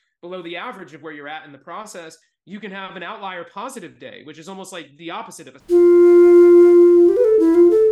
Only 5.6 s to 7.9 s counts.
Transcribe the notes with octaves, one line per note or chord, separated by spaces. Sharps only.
F4
G4
B4
A4
E4
F4
A4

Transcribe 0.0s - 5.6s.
below the average of where you're at in the process. You can have an outlier positive day which is almost like the opposite of a